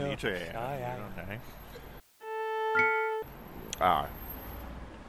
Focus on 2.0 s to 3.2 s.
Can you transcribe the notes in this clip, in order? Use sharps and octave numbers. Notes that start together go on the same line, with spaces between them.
A4
F6 B6 C#7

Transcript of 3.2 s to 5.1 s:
Og,